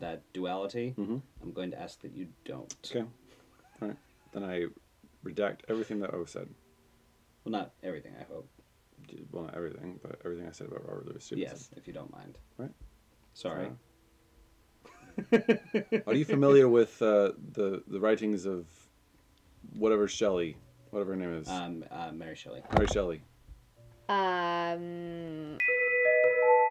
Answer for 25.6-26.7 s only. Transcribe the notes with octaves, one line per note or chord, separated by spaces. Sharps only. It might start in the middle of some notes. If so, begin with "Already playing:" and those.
Already playing: B6 D#7
B4
B4
D#5
B4
A5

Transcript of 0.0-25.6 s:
that duality, Mhm. I'm going to ask that you don't. Okay. All right. Then I redact everything that I said. Well, not everything, I hope. Well, not everything, but everything I said about Robert Louis Stevenson. Yes, if you don't mind. Right. Sorry. Are you familiar with uh, the the writings of whatever Shelley, whatever her name is, Um, uh, Mary Shelley. Mary Shelley? Um,